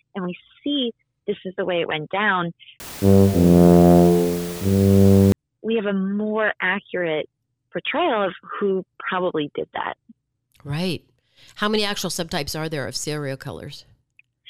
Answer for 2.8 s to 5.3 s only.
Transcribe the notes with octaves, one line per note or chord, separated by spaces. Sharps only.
G2
F2
G2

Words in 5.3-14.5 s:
we have a more accurate portrayal of who probably did that. Right. How many actual subtypes are there of serial killers?